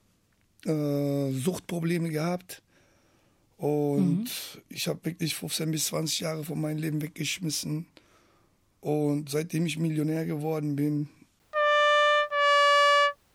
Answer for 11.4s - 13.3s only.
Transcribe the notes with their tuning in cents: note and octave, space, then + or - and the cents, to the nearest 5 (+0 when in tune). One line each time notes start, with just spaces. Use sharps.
D5 +15
D5 -35